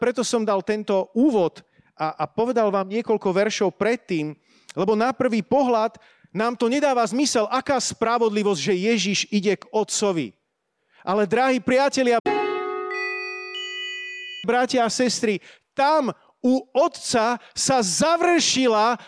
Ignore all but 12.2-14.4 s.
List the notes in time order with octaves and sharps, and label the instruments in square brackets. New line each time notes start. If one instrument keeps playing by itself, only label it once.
[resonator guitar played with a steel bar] F#4 G#4
[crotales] B6 D#7
F#7